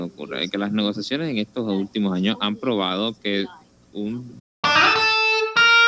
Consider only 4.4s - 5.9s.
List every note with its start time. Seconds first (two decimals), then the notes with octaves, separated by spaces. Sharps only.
4.65 D4
4.75 D#4
4.85 A4
4.96 A4
5.57 A#4